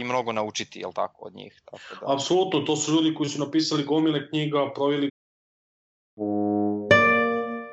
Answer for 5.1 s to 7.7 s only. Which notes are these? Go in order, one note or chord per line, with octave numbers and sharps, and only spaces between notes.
G#2
A#3 D5